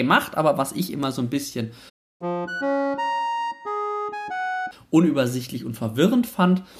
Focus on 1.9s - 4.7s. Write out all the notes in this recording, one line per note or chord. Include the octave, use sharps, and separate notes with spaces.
F3
F#6
C#4
A#5
G#4
G#5
F#5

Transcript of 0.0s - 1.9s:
macht, aber was ich immer so ein bisschen